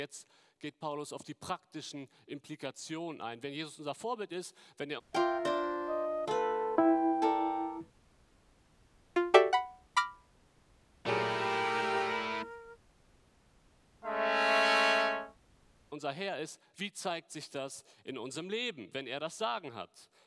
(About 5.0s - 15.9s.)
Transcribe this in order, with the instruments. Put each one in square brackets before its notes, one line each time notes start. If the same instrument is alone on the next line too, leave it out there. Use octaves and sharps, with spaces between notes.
[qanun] F4 A#4 [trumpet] E5 [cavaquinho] G5 C6 D6
[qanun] D4 [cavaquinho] C5 D5
[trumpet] D#5
[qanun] A3 B4 [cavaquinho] F4 [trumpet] A4
[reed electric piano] E4 [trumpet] G5
[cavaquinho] A4 A#4 D5
[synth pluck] F4
F#4 G4 A4 D5 E5
F#5 B5
B5 D6 F6 A#6
[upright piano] A#2 F#3 G#4 [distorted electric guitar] A3 E4 [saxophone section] G4 [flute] A#4
[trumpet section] G#3 A3 C#4 E5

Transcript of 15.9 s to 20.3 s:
unser Herr ist, wie zeigt sich das in unserem Leben, wenn er das Sagen hat?